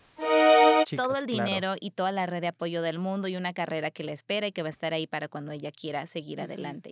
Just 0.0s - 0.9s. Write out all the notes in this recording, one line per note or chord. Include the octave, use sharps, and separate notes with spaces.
D#4 A#4 D#5 F#5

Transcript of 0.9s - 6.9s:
todo el dinero y toda la red de apoyo del mundo y una carrera que le espera y que va a estar ahí para cuando ella quiera seguir adelante.